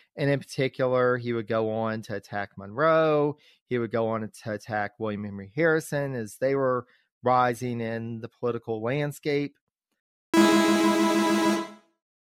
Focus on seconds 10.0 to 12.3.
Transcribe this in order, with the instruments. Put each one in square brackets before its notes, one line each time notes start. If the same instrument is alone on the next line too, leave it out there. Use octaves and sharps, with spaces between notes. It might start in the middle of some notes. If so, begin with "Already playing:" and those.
[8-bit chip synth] G#3 E4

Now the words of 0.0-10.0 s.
And in particular, he would go on to attack Monroe. He would go on to attack William Henry Harrison as they were rising in the political landscape.